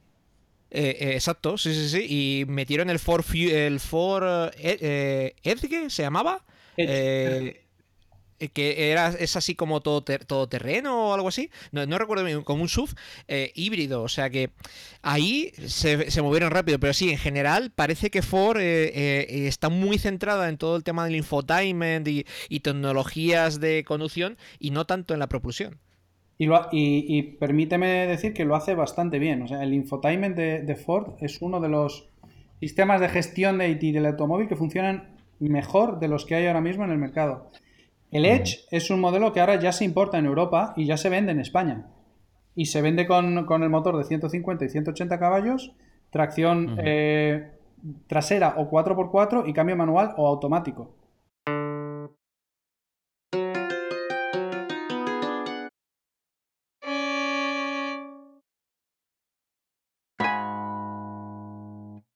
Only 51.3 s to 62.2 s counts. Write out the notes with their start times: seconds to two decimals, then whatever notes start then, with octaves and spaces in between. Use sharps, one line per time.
51.47 D3
53.33 F#3
53.55 F4
53.70 C5
53.91 D#5
54.10 G5
54.33 F#3
54.52 F4
54.69 D#4
54.90 B3
55.07 G#4
55.22 D4
55.46 F#5
56.85 C#4 D5
60.20 G#2 F#4 F5 G#5 B5